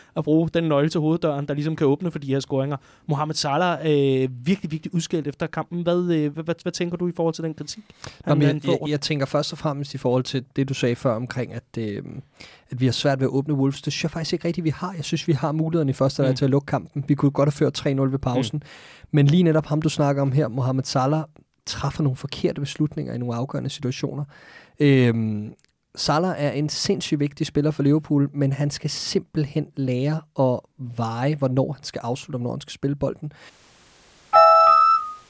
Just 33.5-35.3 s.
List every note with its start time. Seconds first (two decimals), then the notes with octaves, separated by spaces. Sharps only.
34.33 E5 F#5 G#5 E6
34.67 D#6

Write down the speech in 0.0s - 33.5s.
at bruge den nøgle til hoveddøren, der ligesom kan åbne for de her scoringer. Mohamed Salah er øh, virkelig, virkelig udskilt efter kampen. Hvad, øh, hvad, hvad, hvad tænker du i forhold til den kritik? han- Jamen, jeg, jeg, jeg tænker først og fremmest i forhold til det, du sagde før omkring, at, øh, at vi har svært ved at åbne Wolves. Det synes jeg faktisk ikke rigtigt, vi har. Jeg synes, vi har mulighederne i første Mm. til at lukke kampen. Vi kunne godt have ført 3-0 ved pausen. Mm. Men lige netop ham, du snakker om her, Mohamed Salah, træffer nogle forkerte beslutninger i nogle afgørende situationer. Øhm, Salah er en sindssygt vigtig spiller for Liverpool, men han skal simpelthen lære at veje, hvornår han skal afslutte, og hvornår han skal spille bolden.